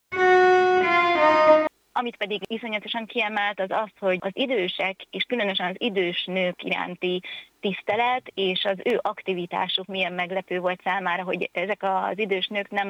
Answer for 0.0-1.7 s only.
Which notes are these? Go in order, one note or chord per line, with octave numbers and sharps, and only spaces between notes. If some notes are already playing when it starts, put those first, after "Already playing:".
F#4
F4
D#4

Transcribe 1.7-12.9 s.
amit pedig iszonyatosan kiemelt az az, hogy az idősek, és különösen az idős nők iránti tisztelet, és az ő aktivitásuk milyen meglepő volt számára, hogy ezek az idős nők nem